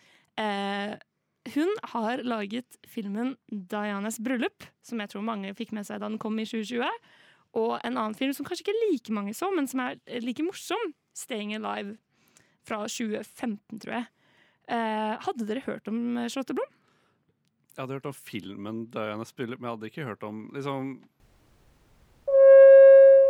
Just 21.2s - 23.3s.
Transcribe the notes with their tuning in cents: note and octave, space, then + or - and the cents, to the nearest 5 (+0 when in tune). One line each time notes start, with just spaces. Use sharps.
C#5 -40